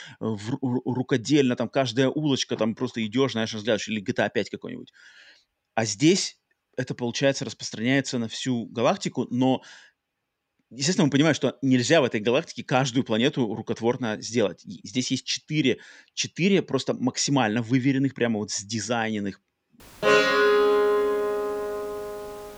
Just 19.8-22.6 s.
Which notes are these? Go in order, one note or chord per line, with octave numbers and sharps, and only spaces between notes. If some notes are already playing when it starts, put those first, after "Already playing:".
G#3 C4 C#4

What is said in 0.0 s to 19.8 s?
в, рукодельно, там каждая улочка, там просто идешь, знаешь, разглядываешь, или GTA 5 какой-нибудь. А здесь это, получается, распространяется на всю галактику, но естественно, мы понимаем, что нельзя в этой галактике каждую планету рукотворно сделать. Здесь есть четыре, четыре просто максимально выверенных, прямо вот сдизайненных